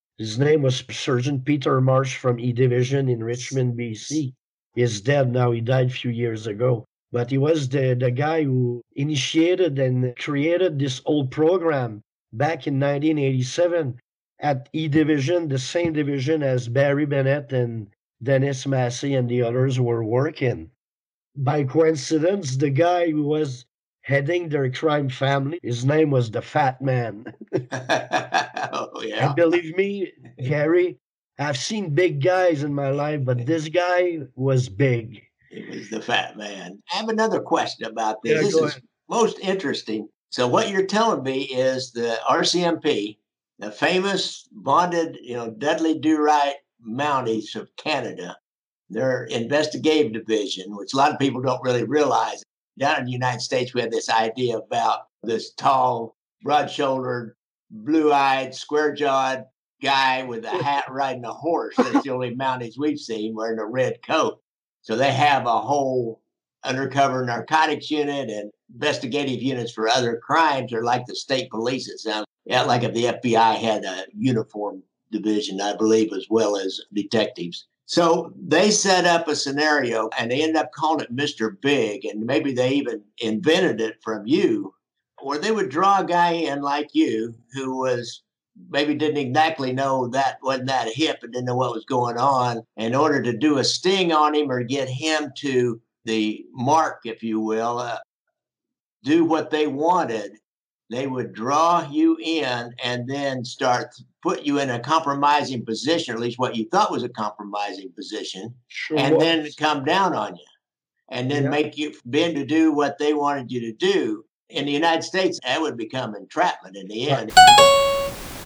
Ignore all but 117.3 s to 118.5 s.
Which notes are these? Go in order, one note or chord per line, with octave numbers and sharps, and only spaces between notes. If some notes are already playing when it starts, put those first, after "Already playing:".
F#5
G#5
C#5